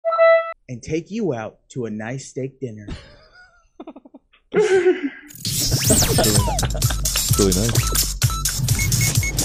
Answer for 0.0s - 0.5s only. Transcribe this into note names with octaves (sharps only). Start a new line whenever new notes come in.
E5
E6
E5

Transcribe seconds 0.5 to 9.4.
and take you out to a nice steak dinner. It's really nice.